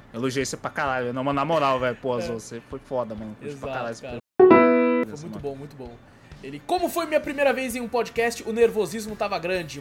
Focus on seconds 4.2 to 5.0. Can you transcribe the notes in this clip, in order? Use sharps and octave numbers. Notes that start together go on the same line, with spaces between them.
F#4
B3 E4